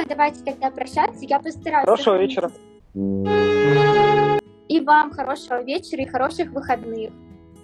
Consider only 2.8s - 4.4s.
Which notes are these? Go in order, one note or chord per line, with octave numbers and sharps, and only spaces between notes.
G2
G#4
D3
D2